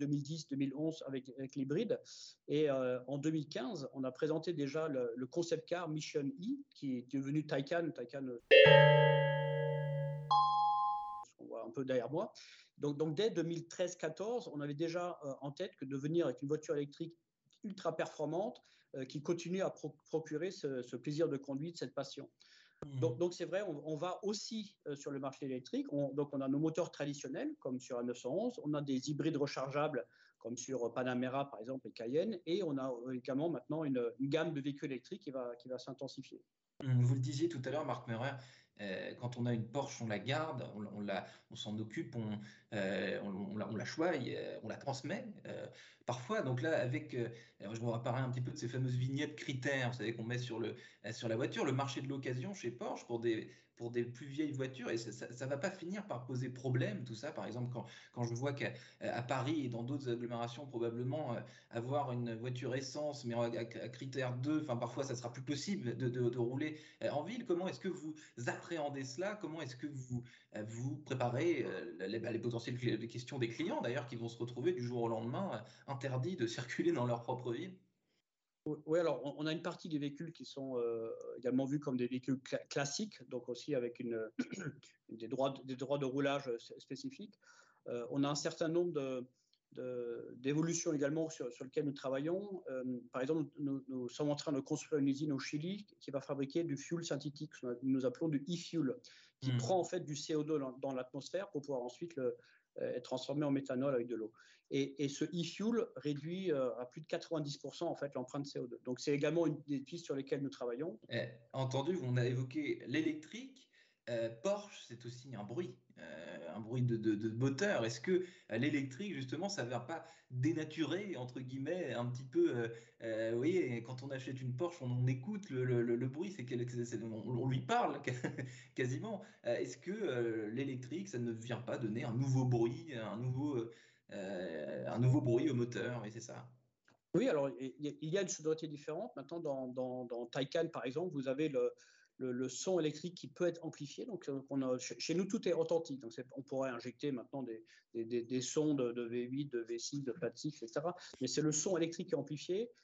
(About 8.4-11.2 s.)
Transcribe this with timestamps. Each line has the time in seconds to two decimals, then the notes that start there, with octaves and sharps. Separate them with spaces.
8.51 A4 A#4 C5 C#5
8.63 D3 A#4 C#5 G#6 B6 G7
10.31 G#5 C6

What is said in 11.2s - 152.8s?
on voit un peu derrière moi, donc, dès 2013-14, on avait déjà euh, en tête que de venir avec une voiture électrique ultra performante euh, qui continue à procurer ce, plaisir de conduite, cette passion. Mmh. Donc, donc c'est vrai, on, va aussi euh, sur le marché électrique. donc on a nos moteurs traditionnels comme sur la 911, on a des hybrides rechargeables comme sur Panamera par exemple et Cayenne, et on a également maintenant une, gamme de véhicules électriques qui va, qui va s'intensifier. Mmh, vous le disiez tout à l'heure, Marc Meurer, euh, quand on a une Porsche, on la garde, on, la, on s'en occupe, on, euh, on, la, on, choisit, euh, on la transmet. parfois, donc là, avec, je me rappelle un petit peu de ces fameuses vignettes critères, vous savez, qu'on met sur, le, sur la voiture, le marché de l'occasion chez Porsche pour des, pour des plus vieilles voitures, et ça ne va pas finir par poser problème, tout ça. Par exemple, quand, quand je vois qu'à Paris et dans d'autres agglomérations, probablement, avoir une voiture essence, mais à, critère 2, enfin, parfois, ça sera plus possible de, de, de rouler en ville. Comment est-ce que vous appréhendez cela? Comment est-ce que vous, euh, vous préparez euh, les, bah, les potentielles questions des clients, d'ailleurs, qui vont se retrouver du jour au lendemain euh, interdits de circuler dans leur propre ville oui, alors on a une partie des véhicules qui sont également vus comme des véhicules classiques, donc aussi avec des, droits, des droits de roulage spécifiques. on a un certain nombre de, d'évolution également sur, sur, lequel nous travaillons. Euh, par exemple, nous, sommes en train de construire une usine au Chili qui va fabriquer du fuel synthétique, ce que nous appelons du e-fuel, qui hmm. prend en fait du CO2 dans, l'atmosphère pour pouvoir ensuite le, euh, être transformé en méthanol avec de l'eau. Et, ce e-fuel réduit euh, à plus de 90% en fait l'empreinte CO2. Donc c'est également une des pistes sur lesquelles nous travaillons. Eh, entendu, on a évoqué l'électrique. Euh, Porsche, c'est aussi un bruit, euh, un bruit de, moteur. Est-ce que euh, l'électrique, justement, ça ne vient pas dénaturer, entre guillemets, un petit peu Vous voyez, quand on achète une Porsche, on, écoute le, bruit, c'est on, lui parle quasiment. Est-ce que l'électrique, ça ne vient pas donner un nouveau bruit, un nouveau, un nouveau bruit au moteur Et c'est ça. Oui, alors il y a une sonorité différente. Maintenant, dans, dans, dans Taycan, par exemple, vous avez le, le, son électrique qui peut être amplifié. Donc, euh, on a, chez nous, tout est authentique. Donc, on pourrait injecter maintenant des, des, sons de, V8, de V6, de PAT6, etc. Mais c'est le son électrique qui est amplifié.